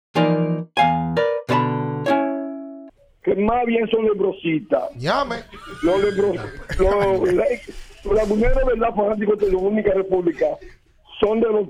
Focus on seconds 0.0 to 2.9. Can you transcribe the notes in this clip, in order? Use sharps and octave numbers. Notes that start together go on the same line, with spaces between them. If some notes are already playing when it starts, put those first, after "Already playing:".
E3 F3 A#3 D#4 A#4 D5
E2 F5 G#5
A#4 B4 D5
B2 D3 D5 A5 B5
C#4 E4 C#5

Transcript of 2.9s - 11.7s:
que más bien son lebrositas. Llame. Los lebros, los, los laguneros, ¿verdad? Fanáticos de la única república son de los